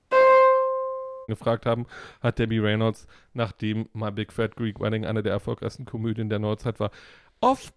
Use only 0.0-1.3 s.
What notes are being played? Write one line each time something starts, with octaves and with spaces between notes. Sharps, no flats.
C5